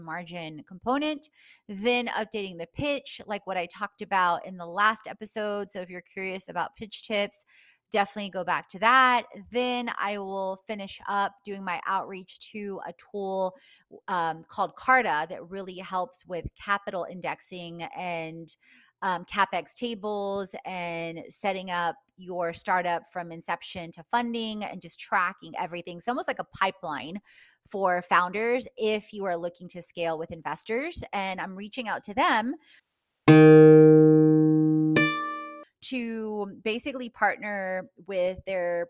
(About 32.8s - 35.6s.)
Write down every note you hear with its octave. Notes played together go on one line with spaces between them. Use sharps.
D#3
D5